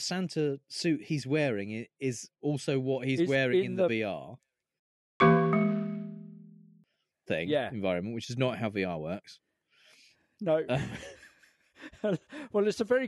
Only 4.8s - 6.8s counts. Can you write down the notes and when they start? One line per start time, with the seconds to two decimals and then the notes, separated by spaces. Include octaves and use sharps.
5.20 E3 A#3 G4 C#6
5.53 G#3